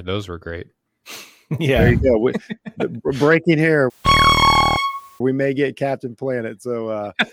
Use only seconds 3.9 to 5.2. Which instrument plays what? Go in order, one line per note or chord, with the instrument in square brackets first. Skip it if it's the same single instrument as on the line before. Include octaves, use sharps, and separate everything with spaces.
[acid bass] D#1 [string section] C#6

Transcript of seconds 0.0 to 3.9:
Those were great. There Yeah. you go. We, we're breaking here.